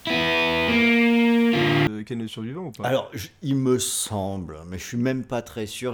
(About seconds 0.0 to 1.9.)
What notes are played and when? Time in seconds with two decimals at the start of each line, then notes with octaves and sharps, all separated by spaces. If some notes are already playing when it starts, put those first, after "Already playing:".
0.07 B3 E4
0.68 A#3
1.53 D3 F4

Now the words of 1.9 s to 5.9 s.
Ken le survivant ou pas? Alors, je- il me semble, mais je suis même pas très sûr.